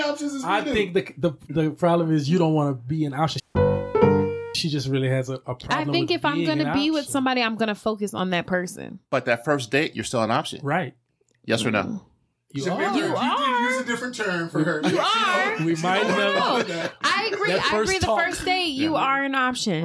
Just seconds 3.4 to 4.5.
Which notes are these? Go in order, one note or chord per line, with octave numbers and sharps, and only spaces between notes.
G1 B4
A4
G2 D3 A#4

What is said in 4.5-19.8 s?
She just really has a problem. I think with if I'm going to an be with somebody, I'm going to focus on that person. but that first date, you're still an option. right? Yes or no? Mm. You Should be- are. You you are. Use a different term for her. You are. We might oh, No, have. I agree. I first agree. The first date, you Yeah. are an option.